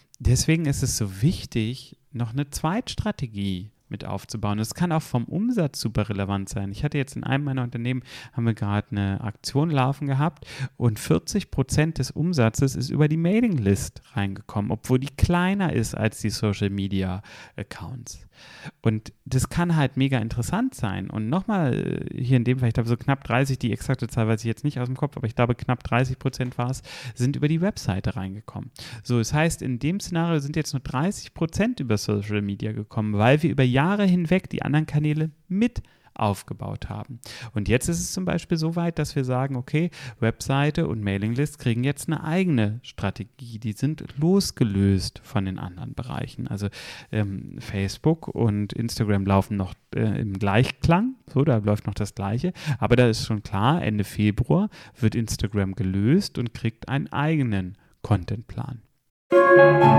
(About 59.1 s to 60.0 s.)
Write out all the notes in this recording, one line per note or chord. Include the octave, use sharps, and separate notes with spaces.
F4 C#5
D2 F4 G#5
A2 C#3 G#5 A5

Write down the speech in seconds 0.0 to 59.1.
deswegen ist es so wichtig, noch eine Zweitstrategie mit aufzubauen. Das kann auch vom Umsatz super relevant sein. Ich hatte jetzt in einem meiner Unternehmen, haben wir gerade eine Aktion laufen gehabt und 40 Prozent des Umsatzes ist über die Mailinglist reingekommen, obwohl die kleiner ist als die Social Media Accounts. Und das kann halt mega interessant sein. Und nochmal hier in dem Fall, ich glaube so knapp 30, die exakte Zahl weiß ich jetzt nicht aus dem Kopf, aber ich glaube knapp 30 Prozent war es, sind über die Webseite reingekommen. So, das heißt, in dem Szenario sind jetzt nur 30 Prozent über Social Media gekommen, weil wir über Jahre hinweg die anderen Kanäle mit aufgebaut haben. Und jetzt ist es zum Beispiel so weit, dass wir sagen, okay, Webseite und Mailinglist kriegen jetzt eine eigene Strategie. Die sind losgelöst von den anderen Bereichen. Also ähm, Facebook und Instagram laufen noch äh, im Gleichklang, so, da läuft noch das Gleiche. Aber da ist schon klar, Ende Februar wird Instagram gelöst und kriegt einen eigenen Contentplan.